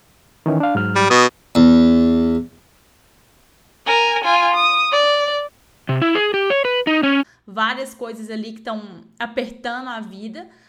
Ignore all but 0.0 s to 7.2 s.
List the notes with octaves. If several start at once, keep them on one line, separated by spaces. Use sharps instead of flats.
D#3 E3 C#4
D4 F5
G#2 F#3 F6
G3
B2 D#6
E2
A#4 G#5
F4 G#5
D#6
D5
C3
E4
G#4
G4
C#5
B4
D#4
C#4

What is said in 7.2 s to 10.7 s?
várias coisas ali que estão apertando a vida.